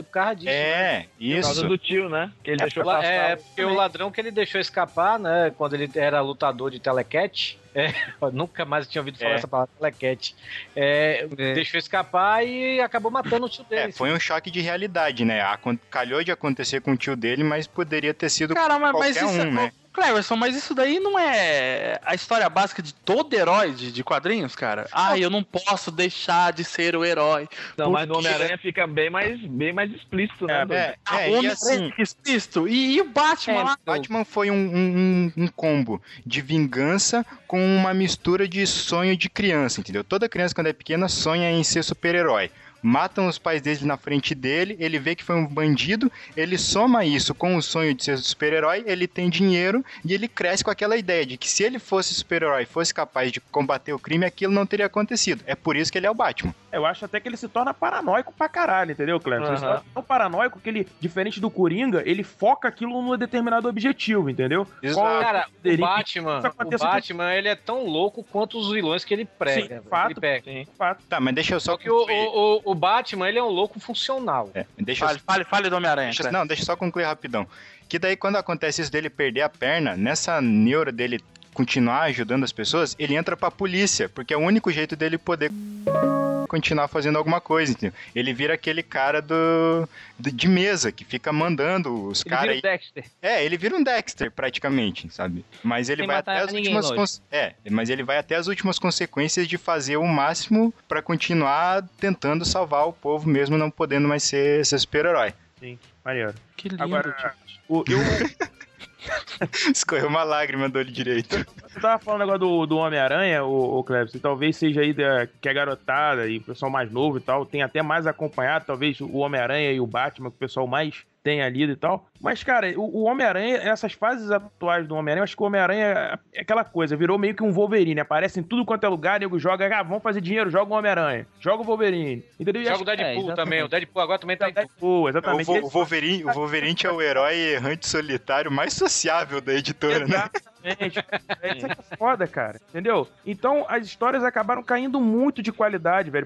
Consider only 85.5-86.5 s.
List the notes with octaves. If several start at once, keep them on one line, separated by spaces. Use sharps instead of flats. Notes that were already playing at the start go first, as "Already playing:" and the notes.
Already playing: G#3
D#3 C#5
D#5
C#4 C#5